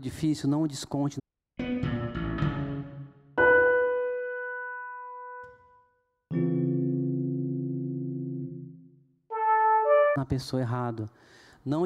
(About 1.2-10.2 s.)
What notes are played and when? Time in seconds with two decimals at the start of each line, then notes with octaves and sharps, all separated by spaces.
1.59 B3
1.83 A#2
2.15 A1
2.42 C#3
3.38 B4 F#6
6.31 C#3 E3 C4 F4
9.32 A4
9.85 D5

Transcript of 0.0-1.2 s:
difícil, não desconte